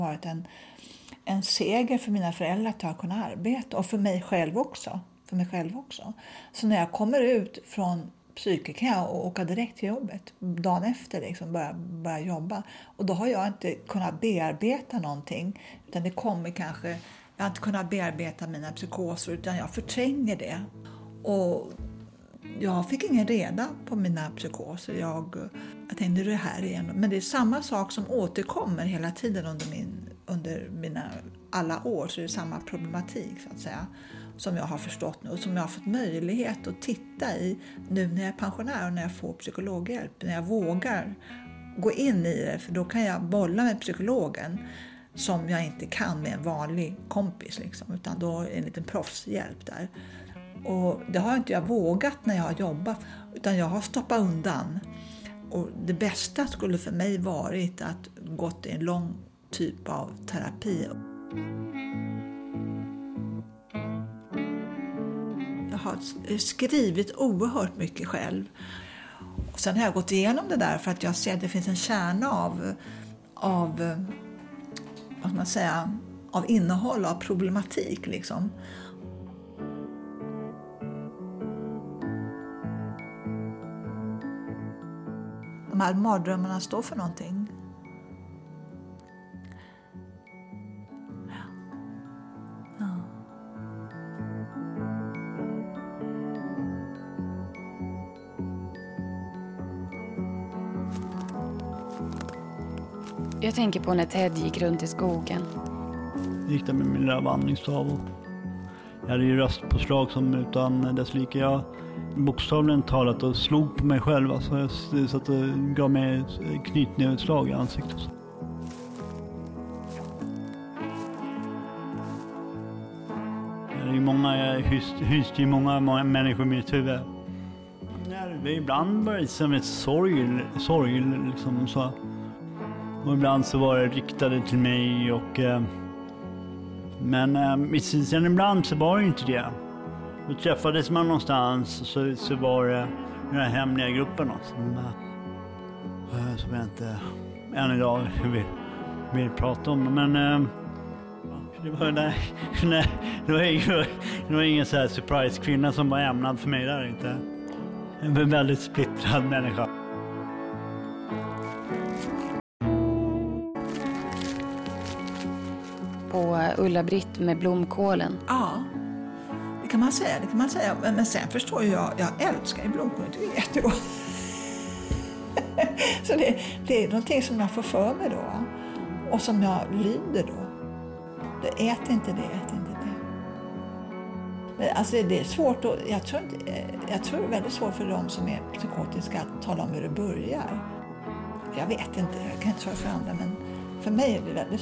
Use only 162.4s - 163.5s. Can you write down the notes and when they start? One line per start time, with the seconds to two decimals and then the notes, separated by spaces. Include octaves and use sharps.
162.61 D2 A#2 E4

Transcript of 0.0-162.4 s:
varit en, en seger för mina föräldrar att jag har kunnat arbeta och för mig själv också. För mig själv också. Så när jag kommer ut från psyke kan jag åka direkt till jobbet dagen efter, liksom, börja, börja jobba. Och då har jag inte kunnat bearbeta någonting. Utan det kommer kanske, jag har inte kunnat bearbeta mina psykoser utan jag förtränger det. Och jag fick ingen reda på mina psykoser. Jag, jag tänkte det här igen. Men det är samma sak som återkommer hela tiden under, min, under mina alla år. Så det är samma problematik så att säga. Som jag har förstått nu och som jag har fått möjlighet att titta i nu när jag är pensionär och när jag får psykologhjälp. När jag vågar gå in i det för då kan jag bolla med psykologen som jag inte kan med en vanlig kompis. Liksom, utan då är en liten proffshjälp där. Och det har inte jag vågat när jag har jobbat, utan jag har stoppat undan. Och det bästa skulle för mig varit att gått i en lång typ av terapi. Har skrivit oerhört mycket själv. Och sen har jag gått igenom det där för att jag ser att det finns en kärna av, av eh, vad ska man säga, av innehåll, av problematik. Liksom. de här mardrömmarna står för någonting. Jag tänker på när Ted gick runt i skogen. Jag gick där med min lilla vandringsstav. Jag hade ju röstpåslag som utan dess like. Jag bokstavligen talat och slog på mig själv. Alltså jag satt och gav mig knytnävsslag i ansiktet. Det är många, jag hyste ju många, många människor i mitt huvud. Ibland var det som ett sorg, sorg liksom så. Och ibland så var det riktade till mig och... Eh, men eh, sen ibland så var det inte det. Då träffades man någonstans så, så var det den här hemliga gruppen som, eh, eh, som jag inte än idag vill, vill prata om. Men eh, det var, nej, nej, det var ingen, det var ingen så här surprise kvinna som var ämnad för mig där inte. En väldigt splittrad människa.